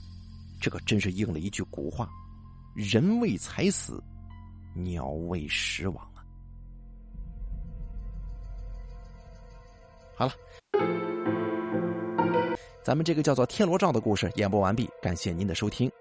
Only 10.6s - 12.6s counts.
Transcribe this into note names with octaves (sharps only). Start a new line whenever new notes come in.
G#4
A2 F3 A4
A2 F3
A2 F3
A2 F3 A#4
B4